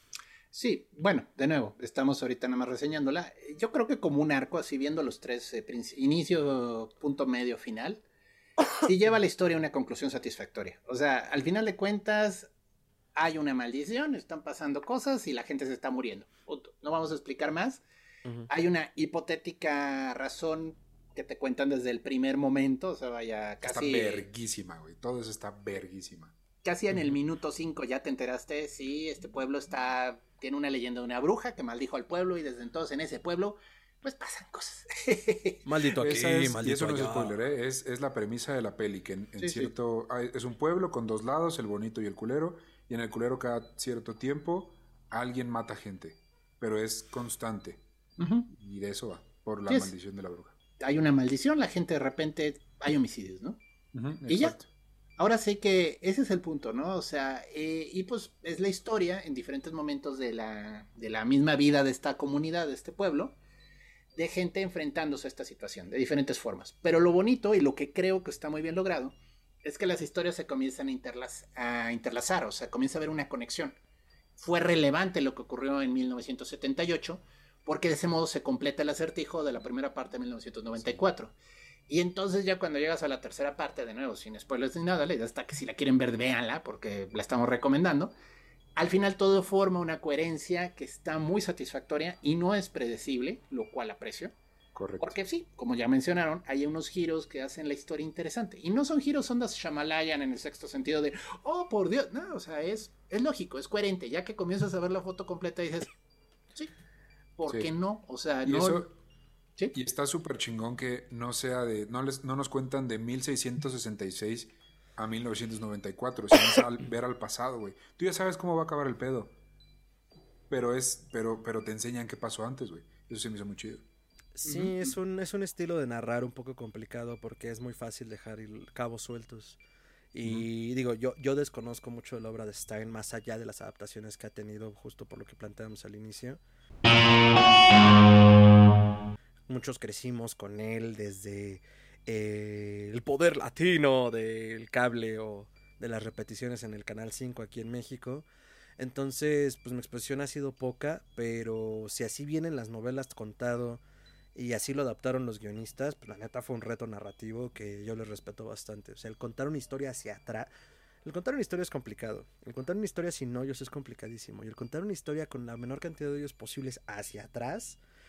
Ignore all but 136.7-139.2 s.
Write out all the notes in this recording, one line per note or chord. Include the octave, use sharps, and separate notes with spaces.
A#2
F#4
G#2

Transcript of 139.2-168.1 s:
Muchos crecimos con él desde eh, el poder latino del cable o de las repeticiones en el Canal 5 aquí en México. Entonces, pues mi exposición ha sido poca, pero si así vienen las novelas contado y así lo adaptaron los guionistas, pues la neta fue un reto narrativo que yo les respeto bastante. O sea, el contar una historia hacia atrás. El contar una historia es complicado. El contar una historia sin hoyos es complicadísimo. Y el contar una historia con la menor cantidad de hoyos posibles hacia atrás